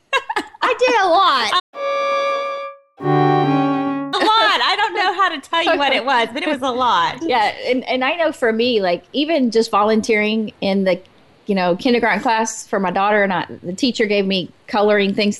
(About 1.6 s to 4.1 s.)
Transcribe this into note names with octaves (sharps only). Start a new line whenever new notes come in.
C#5 D6
D3 F#4 G4 G5
C#4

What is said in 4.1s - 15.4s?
a lot. I don't know how to tell you what it was, but it was a lot. Yeah, and and I know for me, like even just volunteering in the you know kindergarten class for my daughter, and I, the teacher gave me coloring things